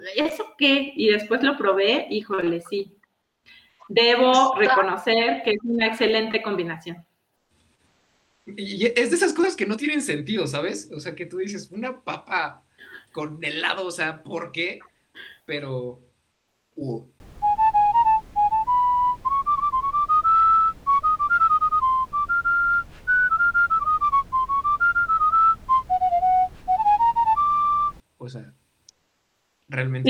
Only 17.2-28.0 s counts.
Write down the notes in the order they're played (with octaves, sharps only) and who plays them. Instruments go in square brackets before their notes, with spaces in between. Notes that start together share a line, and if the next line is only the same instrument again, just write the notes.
[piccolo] G#5
A5
G#5
A#5
A5
G#5
A5
B5
C6
C#6
D6
C#6
D6
C6
C#6
D6
D#6
E6
C#6
D#6
D6
F6
E6
D#6
D#6
D#6
C6
D6
F6
F6
F#6
E6
F6
F6
E6
D6
D#6
D6
C#6
C6
C#6
D6
F6
F6
E6
D#6
E6
C6
F#5
F#5
F5
F#5
F#5
A5
G#5
A#5
A#5
A5
D6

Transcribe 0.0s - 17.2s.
¿eso qué? Y después lo probé, híjole, sí. Debo reconocer que es una excelente combinación. Y es de esas cosas que no tienen sentido, ¿sabes? O sea, que tú dices, una papa con helado, o sea, ¿por qué? Pero, uh,